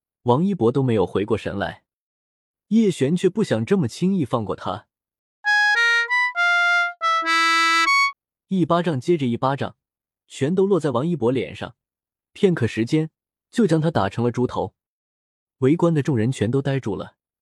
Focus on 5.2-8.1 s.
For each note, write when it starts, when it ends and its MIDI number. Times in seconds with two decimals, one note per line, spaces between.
5.46 5.75 80
5.76 6.02 70
6.10 6.27 83
6.37 6.87 77
7.03 7.20 76
7.25 7.85 64
7.86 8.05 85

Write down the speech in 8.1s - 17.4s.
一巴掌接着一巴掌，全都落在王一博脸上，片刻时间就将他打成了猪头。围观的众人全都呆住了。